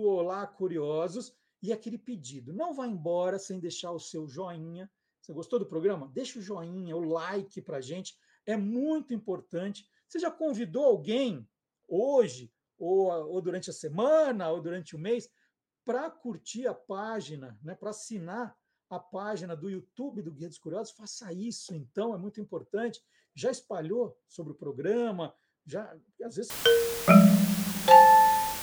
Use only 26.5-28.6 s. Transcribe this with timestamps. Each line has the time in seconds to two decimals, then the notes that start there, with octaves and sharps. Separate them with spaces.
26.66 A#4
27.08 F3 G3 G#3
27.88 C5 G#5 A5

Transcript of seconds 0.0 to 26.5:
Olá Curiosos e aquele pedido. Não vá embora sem deixar o seu joinha. Você gostou do programa? Deixa o joinha, o like para gente. É muito importante. Você já convidou alguém hoje, ou, ou durante a semana, ou durante o mês, para curtir a página, né, para assinar a página do YouTube do Guia dos Curiosos? Faça isso, então, é muito importante. Já espalhou sobre o programa? Já, às vezes